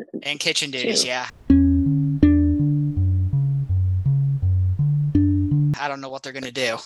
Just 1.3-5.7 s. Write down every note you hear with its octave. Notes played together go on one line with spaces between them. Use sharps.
E2 C#4
D3
E2 D4
D3
F#2
C#3
F#2
C#3
F#2
D3
F#2 D4
D3